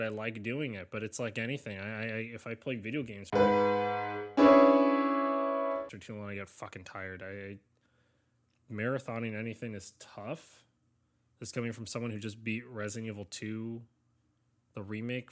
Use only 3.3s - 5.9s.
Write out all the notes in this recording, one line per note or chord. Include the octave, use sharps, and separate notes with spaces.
G#2 B4
C#4 D4 E4 G#4 B4 C#5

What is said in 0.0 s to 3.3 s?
I like doing it, but it's like anything. I, I if I play video games